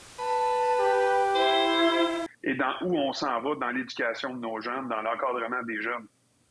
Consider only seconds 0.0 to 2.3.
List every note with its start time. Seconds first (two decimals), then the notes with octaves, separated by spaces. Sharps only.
0.19 B4 A5
0.80 G4
1.35 E4 C5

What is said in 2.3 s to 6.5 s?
et dans où on s'en va dans l'éducation de nos jeunes, dans l'encadrement des jeunes